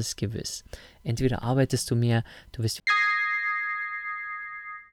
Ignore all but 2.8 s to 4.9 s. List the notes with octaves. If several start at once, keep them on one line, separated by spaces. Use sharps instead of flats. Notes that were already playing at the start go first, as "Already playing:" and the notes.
D#6 G#6 A#6 C7